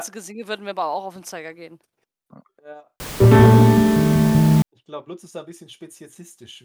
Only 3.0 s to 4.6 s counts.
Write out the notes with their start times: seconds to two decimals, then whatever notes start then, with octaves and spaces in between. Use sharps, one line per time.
3.20 A#2 G3
3.31 A3
3.39 A#2 G3
3.58 D4
3.77 A3
3.96 D#3
4.15 A3
4.35 D#3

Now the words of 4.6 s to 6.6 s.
ich glaube, Lutz ist da ein bisschen speziesistisch,